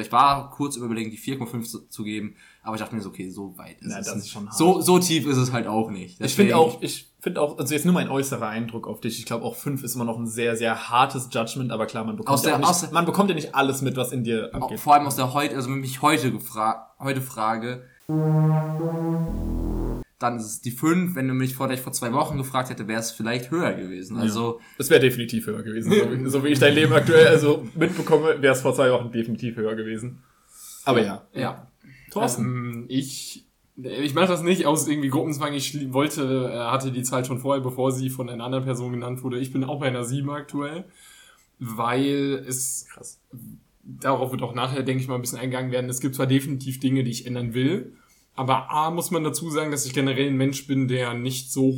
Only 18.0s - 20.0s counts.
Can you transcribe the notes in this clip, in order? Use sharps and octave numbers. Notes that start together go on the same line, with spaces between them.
D#3
E3
E1